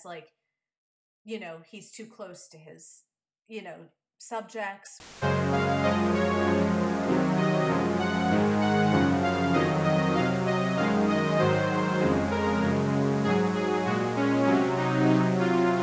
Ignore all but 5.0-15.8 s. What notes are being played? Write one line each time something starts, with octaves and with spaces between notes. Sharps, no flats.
F#2 C#3 G#3 C5
F5
F#2 F3 G#3 D#5
C#5
F#2 F3 G#3
C3 D#3 F#3
D#5
F#2 F3 G#3
F#5
G#2 D#3 G#3
F#5
F#2 C#3 F3 F#5
F5
F2 D#3 F#3 D#5
D#5
C3 F#3 F5
D#5
F#2 D#3 G#3 F5
D#5
G#2 D#3 F#3 C5
F2 C#3 G#3
A#4
F#2 C#3 G#3
G#2 F#3 G#4
G#4
A#2 G#3 F#4
C#4
C3 F#3 C#4
D#4
C3 F#3 D#4
F4